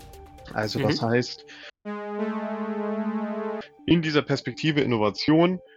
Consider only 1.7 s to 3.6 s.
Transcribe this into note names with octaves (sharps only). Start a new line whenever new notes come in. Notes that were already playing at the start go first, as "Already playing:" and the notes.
G#3
A3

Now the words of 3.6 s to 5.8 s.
in dieser Perspektive Innovation